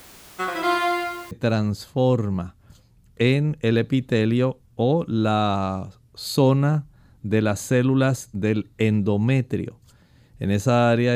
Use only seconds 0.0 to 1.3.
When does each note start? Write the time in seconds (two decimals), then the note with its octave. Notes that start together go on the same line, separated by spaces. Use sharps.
0.39 F#3
0.47 F3
0.55 E4
0.63 F4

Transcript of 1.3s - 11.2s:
transforma en el epitelio o la zona de las células del endometrio. En esa área